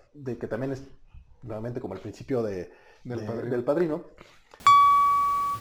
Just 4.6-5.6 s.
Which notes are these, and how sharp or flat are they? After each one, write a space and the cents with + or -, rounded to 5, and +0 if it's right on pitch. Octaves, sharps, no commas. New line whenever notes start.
C#6 +45